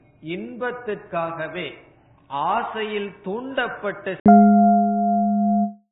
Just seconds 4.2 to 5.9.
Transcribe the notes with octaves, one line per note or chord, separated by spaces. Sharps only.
G#3 F5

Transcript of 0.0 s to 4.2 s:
இன்பத்திற்காகவே ஆசையில் தூண்டப்பட்டு